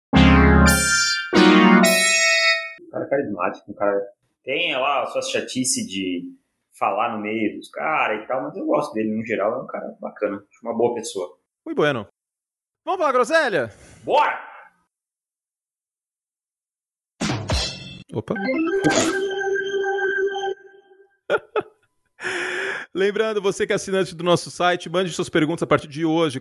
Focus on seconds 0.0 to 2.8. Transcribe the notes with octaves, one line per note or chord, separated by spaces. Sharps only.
D2 C#3 F3 G#3 C4
F6 G6 A6 D7
F#3 G3 A#3 D#4 F4 F#4
E5 A#6 C#7 D#7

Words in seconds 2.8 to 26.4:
cara carismático, um cara. Tem lá a sua chatice de falar no meio dos caras e tal, mas eu gosto dele no geral, é um cara bacana, uma boa pessoa. Muito bueno. Vamos falar groselha? Bora! Opa. Lembrando, você que é assinante do nosso site, mande suas perguntas a partir de hoje,